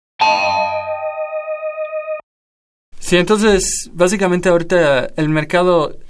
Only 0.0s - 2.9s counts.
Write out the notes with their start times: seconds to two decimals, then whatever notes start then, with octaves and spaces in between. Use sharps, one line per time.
0.21 D#5 G5 A5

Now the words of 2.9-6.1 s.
Sí, entonces básicamente ahorita el mercado...